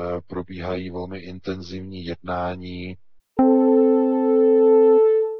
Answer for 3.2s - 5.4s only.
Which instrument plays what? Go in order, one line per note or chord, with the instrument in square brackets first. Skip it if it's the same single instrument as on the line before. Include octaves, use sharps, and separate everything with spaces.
[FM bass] C4 [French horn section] A4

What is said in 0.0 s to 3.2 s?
probíhají velmi intenzivní jednání